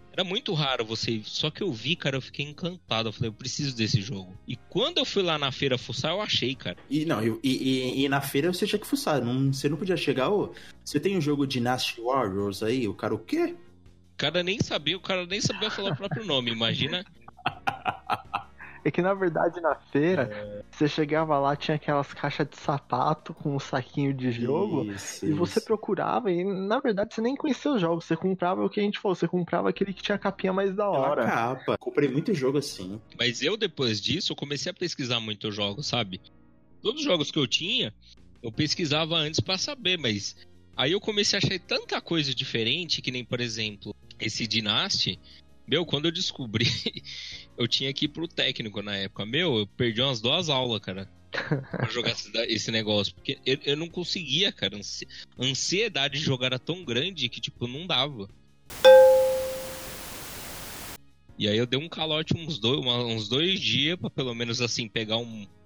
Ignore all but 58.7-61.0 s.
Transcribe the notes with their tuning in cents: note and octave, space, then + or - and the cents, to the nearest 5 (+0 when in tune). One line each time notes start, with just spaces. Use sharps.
C5 +0 G#5 +20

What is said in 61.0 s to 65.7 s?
E aí eu dei um calote uns dois, uma, uns dois dias pra pelo menos assim pegar um,